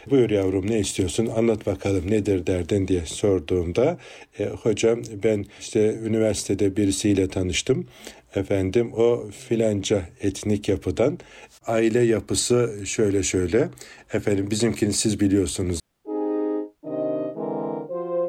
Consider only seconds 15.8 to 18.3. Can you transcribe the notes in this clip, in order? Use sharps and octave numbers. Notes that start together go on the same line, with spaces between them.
C4 D#4 G4 G#4
C3 D#3 D4 D#5
D3 E3 G#3 C4 A#4
F3 F#4 C5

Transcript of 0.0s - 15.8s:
Buyur yavrum ne istiyorsun anlat bakalım nedir derdin diye sorduğumda e, hocam ben işte üniversitede birisiyle tanıştım. Efendim o filanca etnik yapıdan aile yapısı şöyle şöyle. Efendim bizimkini siz biliyorsunuz